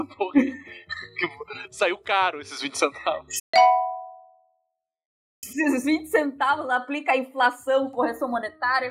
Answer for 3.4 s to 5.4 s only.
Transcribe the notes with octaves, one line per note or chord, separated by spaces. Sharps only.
E5 F#5 B5